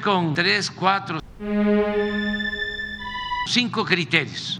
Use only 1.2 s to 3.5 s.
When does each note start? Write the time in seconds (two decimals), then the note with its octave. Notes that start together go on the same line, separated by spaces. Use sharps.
1.38 G#3
1.90 A6
2.97 B5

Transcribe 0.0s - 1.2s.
con tres, cuatro,